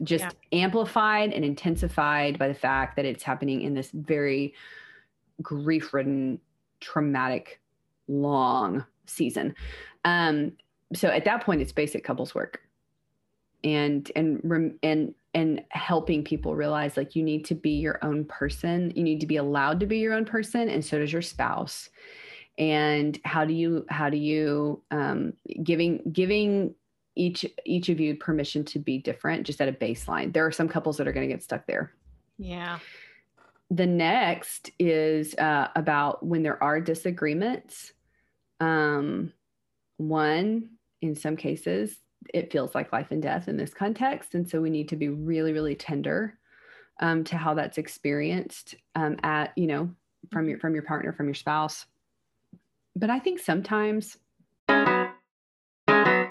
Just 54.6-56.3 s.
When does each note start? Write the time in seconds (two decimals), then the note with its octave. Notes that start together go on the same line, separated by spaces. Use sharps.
54.69 G#3 C#4
54.86 F#3 B3
55.88 G#3 C#4
56.05 F#3 B3